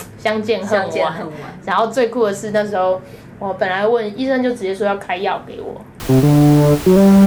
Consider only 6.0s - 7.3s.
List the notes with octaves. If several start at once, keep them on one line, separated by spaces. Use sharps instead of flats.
C3
D3
F#3
G3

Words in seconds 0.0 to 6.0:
相见恨晚。然后最酷的是那时候。我本来问医生，就直接说要开药给我，